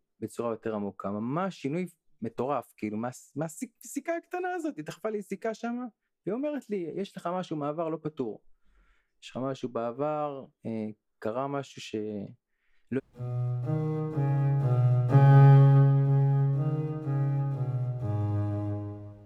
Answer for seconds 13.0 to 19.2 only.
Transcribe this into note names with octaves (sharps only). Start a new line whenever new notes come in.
B2
D#3
C#3
B2
C#3
C#3
D#3
C#3
B2
G#2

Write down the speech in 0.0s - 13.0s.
בצורה יותר עמוקה, ממש שינוי מטורף, כאילו מה- מהסיכה הקטנה הזאת, היא דחפה לי סיכה שמה, והיא אומרת לי, יש לך משהו מעבר לא פתור. יש לך משהו בעבר, אה, קרה משהו שלא